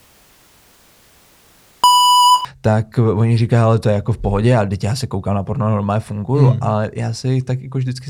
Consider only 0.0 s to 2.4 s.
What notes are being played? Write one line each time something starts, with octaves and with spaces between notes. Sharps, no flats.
B5